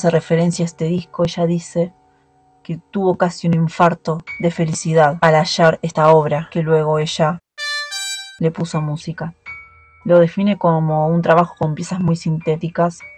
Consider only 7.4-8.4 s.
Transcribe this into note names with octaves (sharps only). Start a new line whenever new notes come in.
D5
G5